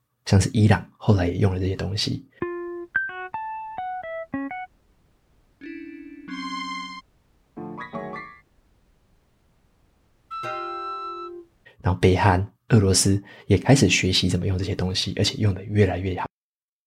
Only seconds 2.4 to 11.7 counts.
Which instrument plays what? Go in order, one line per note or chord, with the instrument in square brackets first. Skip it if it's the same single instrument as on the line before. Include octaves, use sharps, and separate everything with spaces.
[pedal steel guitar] F4
G6
F#4
A5
F#5
E5
C#4
F#5
[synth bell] C#4 D4 E4
[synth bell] F#3 C4 C#4 [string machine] C6
[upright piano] A2 D3 F3
B5 C#6 D#6 G#6 A#6 B6
D2 D#3 F#3 G#4 E5 C#6
C#6 D6 A6 B6 C7
[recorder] E6
[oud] F4 G4 D#5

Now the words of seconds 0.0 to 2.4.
像是伊朗后来也用了这些东西，